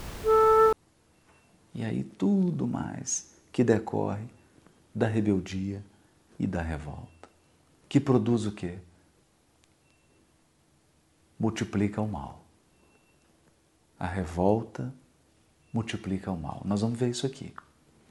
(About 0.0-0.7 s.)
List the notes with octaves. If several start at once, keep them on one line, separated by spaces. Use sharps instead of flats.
A4